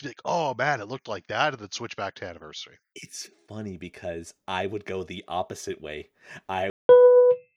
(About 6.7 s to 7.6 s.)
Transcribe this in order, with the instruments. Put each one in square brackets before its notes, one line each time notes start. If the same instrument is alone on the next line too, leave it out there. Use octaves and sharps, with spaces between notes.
[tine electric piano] B4